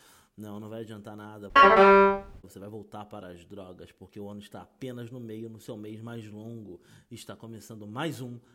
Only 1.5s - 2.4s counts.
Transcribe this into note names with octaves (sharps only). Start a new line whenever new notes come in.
C#4
G3
A3
G3